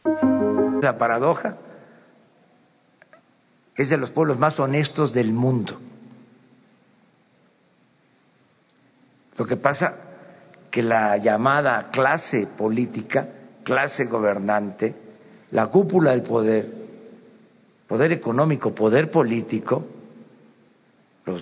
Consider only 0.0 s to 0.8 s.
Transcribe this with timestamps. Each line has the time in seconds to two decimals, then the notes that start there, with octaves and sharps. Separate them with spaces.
0.05 D#4
0.22 C4
0.39 G#3
0.58 G#4